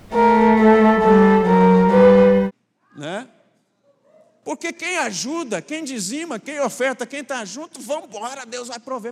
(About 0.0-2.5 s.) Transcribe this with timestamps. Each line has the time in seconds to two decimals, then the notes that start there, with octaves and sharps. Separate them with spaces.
0.14 A3 A#4
0.58 A4
1.02 G3 A4
1.47 F#3 A#4
1.91 G3 B4